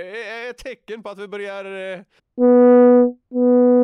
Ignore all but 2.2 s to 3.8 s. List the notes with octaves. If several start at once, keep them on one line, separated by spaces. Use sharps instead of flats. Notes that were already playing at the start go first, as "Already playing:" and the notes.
B3
B3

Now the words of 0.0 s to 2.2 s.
är ett tecken på att vi börjar eh,